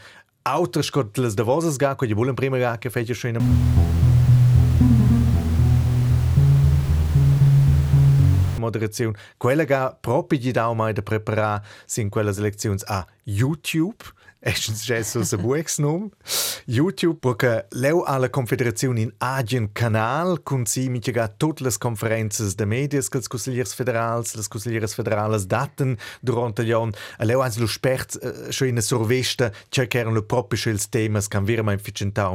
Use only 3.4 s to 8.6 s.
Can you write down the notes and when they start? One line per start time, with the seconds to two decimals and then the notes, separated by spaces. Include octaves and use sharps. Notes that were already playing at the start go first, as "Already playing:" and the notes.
Already playing: B2 B3
3.50 E2
3.76 E2
4.02 B2
4.28 B2
4.55 E2
4.80 B2 B3
4.90 A#3
4.99 G#3
5.06 E2 A#3
5.32 E2
5.58 B2
5.85 B2
6.10 E2
6.37 C#3
6.63 D#2
6.88 D#2
7.15 C#3
7.41 C#3
7.67 D#2
7.93 C#3
8.19 F#2